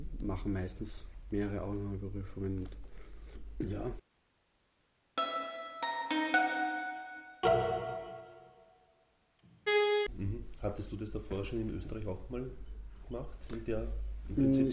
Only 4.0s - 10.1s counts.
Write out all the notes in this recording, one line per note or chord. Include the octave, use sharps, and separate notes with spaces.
E5
A#5
D#4
F#5
F#4 A#4 E5
G#4